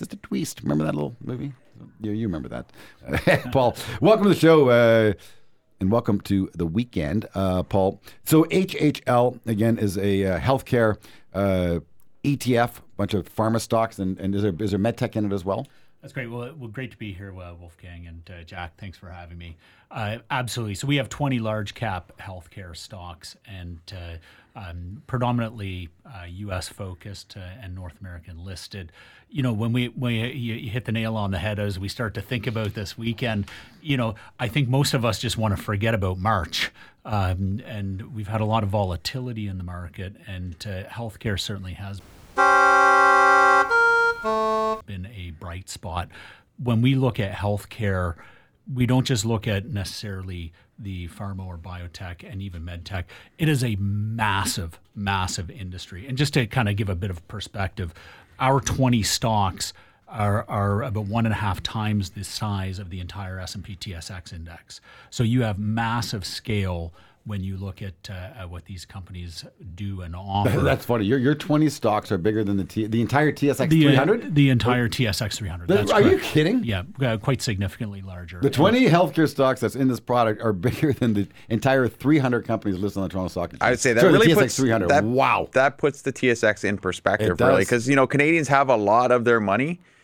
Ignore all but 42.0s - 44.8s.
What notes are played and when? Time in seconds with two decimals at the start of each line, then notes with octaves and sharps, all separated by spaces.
42.37 C#4 G4 C5
43.70 A#4
44.24 A3